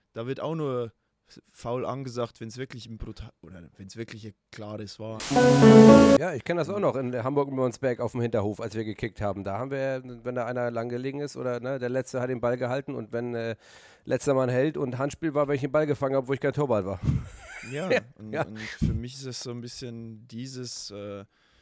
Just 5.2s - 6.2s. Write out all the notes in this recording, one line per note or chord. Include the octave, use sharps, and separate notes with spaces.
C#3
B3
C#3
A3
G#3
E2 C#4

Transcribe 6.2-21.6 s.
Ja, ich kenne das auch noch in Hamburg und Monsberg auf dem Hinterhof, als wir gekickt haben. Da haben wir, wenn da einer lang gelegen ist oder ne, der Letzte hat den Ball gehalten und wenn äh, letzter Mann hält und Handspiel war, wenn ich den Ball gefangen habe, wo ich kein Torwart war. Ja, und, ja. und für mich ist es so ein bisschen dieses äh,